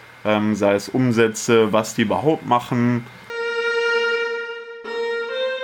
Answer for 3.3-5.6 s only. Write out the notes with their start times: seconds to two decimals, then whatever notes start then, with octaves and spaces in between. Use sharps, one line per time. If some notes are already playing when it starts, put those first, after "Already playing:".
Already playing: A#4
4.85 A#4
5.32 C5